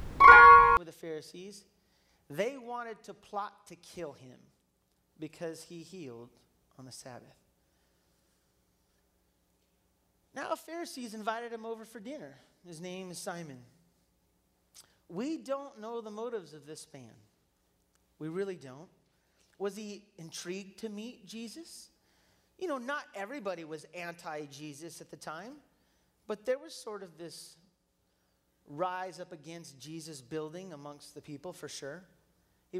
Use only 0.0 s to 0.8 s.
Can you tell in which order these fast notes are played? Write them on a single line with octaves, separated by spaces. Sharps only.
C#6 C6 A#4 G#5